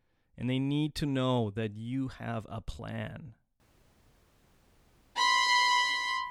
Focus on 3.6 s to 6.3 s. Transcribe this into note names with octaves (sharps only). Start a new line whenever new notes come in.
B5 C6